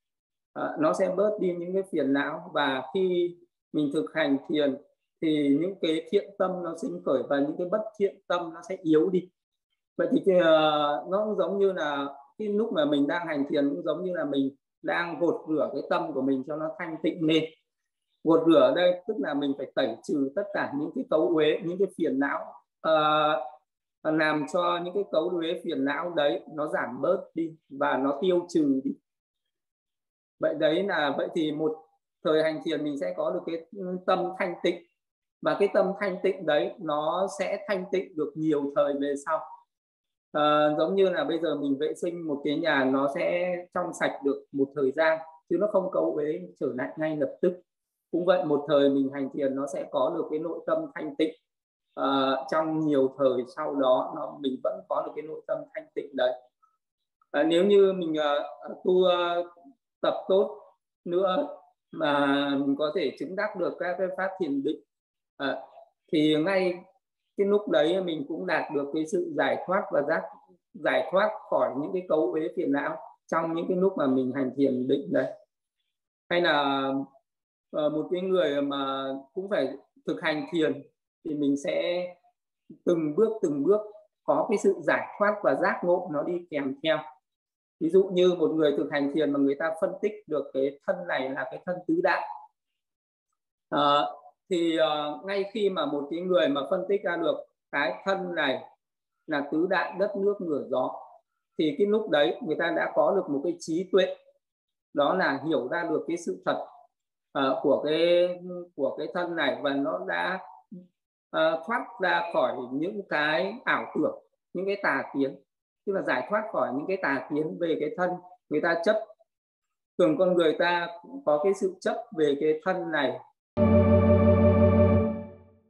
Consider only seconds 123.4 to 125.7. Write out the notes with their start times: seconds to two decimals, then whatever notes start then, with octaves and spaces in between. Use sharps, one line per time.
123.57 F#2 A3 D5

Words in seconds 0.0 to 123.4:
Uh, nó sẽ bớt đi những cái phiền não. Và khi mình thực hành thiền thì những cái thiện tâm nó sinh khởi và những cái bất thiện tâm nó sẽ yếu đi. Vậy thì uh, nó cũng giống như là cái lúc mà mình đang hành thiền cũng giống như là mình đang gột rửa cái tâm của mình cho nó thanh tịnh lên. Gột rửa ở đây tức là mình phải tẩy trừ tất cả những cái cấu uế những cái phiền não uh, làm cho những cái cấu uế phiền não đấy nó giảm bớt đi và nó tiêu trừ đi. Vậy đấy là vậy thì một thời hành thiền mình sẽ có được cái tâm thanh tịnh và cái tâm thanh tịnh đấy nó sẽ thanh tịnh được nhiều thời về sau. À, giống như là bây giờ mình vệ sinh một cái nhà nó sẽ trong sạch được một thời gian chứ nó không cấu uế trở lại ngay lập tức. Cũng vậy một thời mình hành thiền nó sẽ có được cái nội tâm thanh tịnh. À, trong nhiều thời sau đó nó mình vẫn có được cái nội tâm thanh tịnh đấy. À, nếu như mình uh, tu uh, tập tốt nữa mà mình có thể chứng đắc được các cái pháp thiền định à, thì ngay cái lúc đấy mình cũng đạt được cái sự giải thoát và giác giải thoát khỏi những cái cấu uế phiền não trong những cái lúc mà mình hành thiền định đấy. Hay là ờ, một cái người mà cũng phải thực hành thiền thì mình sẽ từng bước từng bước có cái sự giải thoát và giác ngộ nó đi kèm theo. Ví dụ như một người thực hành thiền mà người ta phân tích được cái thân này là cái thân tứ đại. À, thì uh, ngay khi mà một cái người mà phân tích ra được cái thân này là tứ đại đất nước ngửa gió thì cái lúc đấy người ta đã có được một cái trí tuệ đó là hiểu ra được cái sự thật uh, của cái của cái thân này và nó đã uh, thoát ra khỏi những cái ảo tưởng những cái tà kiến. Tức là giải thoát khỏi những cái tà kiến về cái thân người ta chấp thường con người ta có cái sự chấp về cái thân này